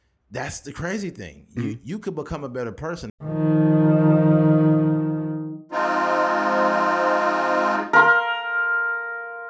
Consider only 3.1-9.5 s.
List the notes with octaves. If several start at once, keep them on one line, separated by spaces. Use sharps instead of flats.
D#3 F3
F3 G#3 C4 D#4 F4
A#4 F5 C6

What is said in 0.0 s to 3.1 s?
that's the crazy thing. You Mm-hmm. you could become a better person.